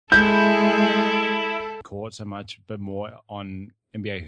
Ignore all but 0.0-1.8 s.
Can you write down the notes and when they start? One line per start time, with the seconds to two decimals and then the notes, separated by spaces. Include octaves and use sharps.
0.12 G#3 E4 A4 G6